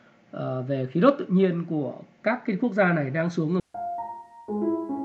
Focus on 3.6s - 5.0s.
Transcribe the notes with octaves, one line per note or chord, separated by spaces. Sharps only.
F5
A#5
G#3
E4
C#4